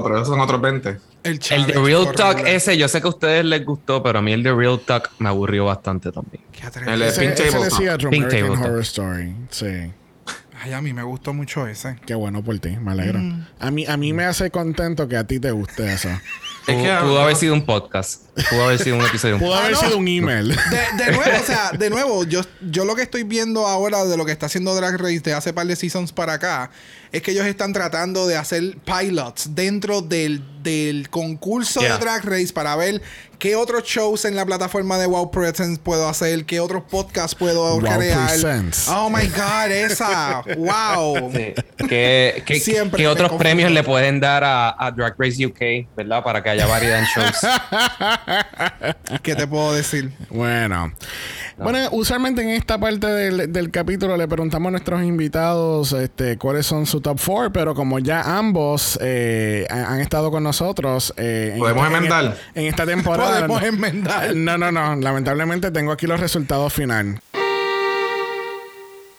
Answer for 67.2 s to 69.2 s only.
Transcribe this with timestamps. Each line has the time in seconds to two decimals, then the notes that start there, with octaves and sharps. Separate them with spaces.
67.34 G4 A#4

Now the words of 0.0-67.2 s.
pero esos son otros 20. El, El de Real Talk, horrible. ese yo sé que a ustedes les gustó, pero a mí el de Real Talk me aburrió bastante también. Qué. El de Ese, Pink ese decía Pink American Tabletop. Horror Story. Sí. Ay, a mí me gustó mucho ese. Qué bueno por ti, me alegro. A, mí, a mí me hace contento que a ti te guste eso. Es que- Pudo, haber sido un podcast. Pudo haber sido un episodio. Pudo haber no. sido un email. De, de nuevo, o sea, de nuevo, yo, yo lo que estoy viendo ahora de lo que está haciendo Drag Race de hace par de seasons para acá es que ellos están tratando de hacer pilots dentro del, del concurso Yeah. de Drag Race para ver qué otros shows en la plataforma de Wow Presents puedo hacer, qué otros podcasts puedo Wow crear. Presents. Oh my God, esa. wow. Sí. ¿Qué, qué- Siempre qué otros premios le pueden dar a, a Drag Race UK, verdad? Para que haya variedad en shows. ¿Qué te puedo decir? Bueno. Bueno, usualmente en esta parte del, del capítulo le preguntamos a nuestros invitados este, cuáles son su top 4, pero como ya ambos eh, han han estado con nosotros. eh, en ¿Podemos esta- en- enmendar? En, esta temporada. Podemos enmendar. No, no, no. Lamentablemente tengo aquí los resultados final.